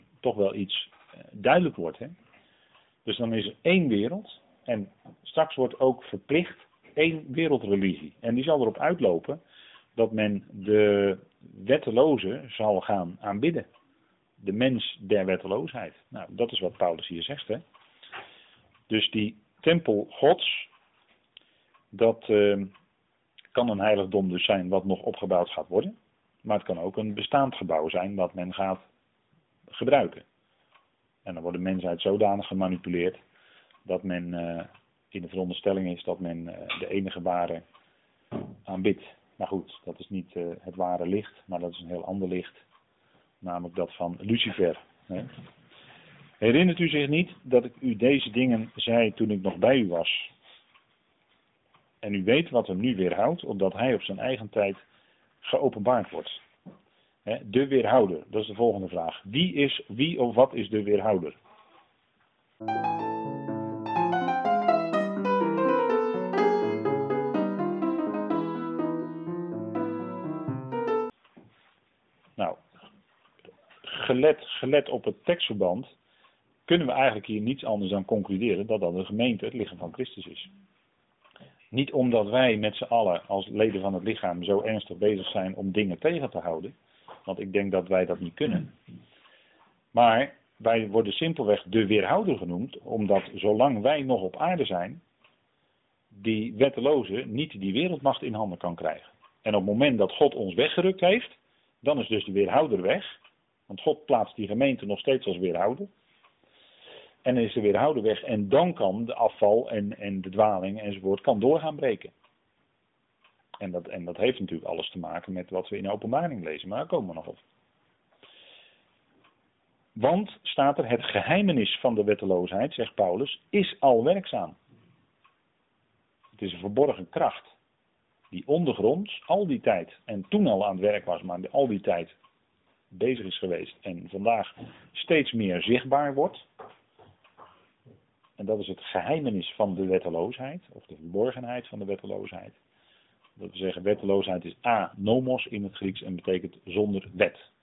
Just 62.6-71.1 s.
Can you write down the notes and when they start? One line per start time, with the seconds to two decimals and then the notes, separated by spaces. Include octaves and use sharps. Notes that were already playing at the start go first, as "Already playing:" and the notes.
Already playing: A2
62.68 G5
62.75 E3
62.84 G#5
62.99 A3 A5
63.24 C#3
63.48 A2
63.72 A2
63.86 A5
63.96 F3 G#5
64.12 F#5
64.21 C4
64.28 G5
64.44 G#3 F5
64.62 F5
64.68 E3 E5
64.93 G3 D#5
65.16 G3
65.25 B4
65.40 E3 A#4
65.57 C5
65.65 C4 B4
65.78 A#4
65.89 B3 A4
66.14 F#3
66.33 G4
66.37 A#3 G#4
66.62 A2
66.85 C#3 G#4
67.10 B3 G#4
67.34 G3 D#4
67.57 D#3 F4
67.82 C4 E4
67.98 D#4
68.06 G#3
68.14 D#4
68.30 E3 E4
68.55 B3
68.79 E3 D#4
69.02 E3
69.27 F3
69.51 A2
69.75 B3 E4
70.00 F#3
70.24 D#3
70.48 C3
70.72 B3 A#4
70.87 A4